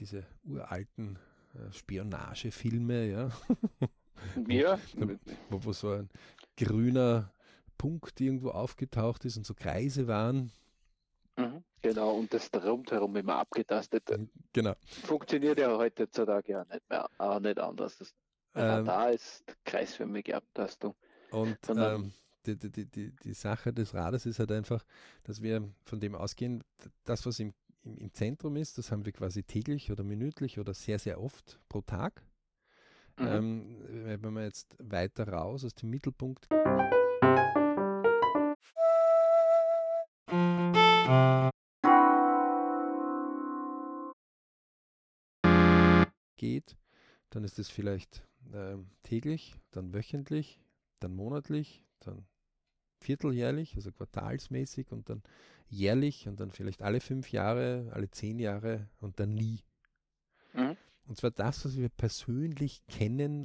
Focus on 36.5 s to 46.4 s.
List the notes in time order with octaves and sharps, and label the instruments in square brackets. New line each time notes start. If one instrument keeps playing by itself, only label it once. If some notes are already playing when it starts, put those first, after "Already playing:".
[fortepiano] D#4
C2
G5
B4
C3
G#5
D4
G3
A#4
B5
D4
[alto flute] E5
[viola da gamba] F3
A4
C3
[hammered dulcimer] C4 F#4 B4 [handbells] D4 E4
[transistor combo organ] F2 F3 G#3 D4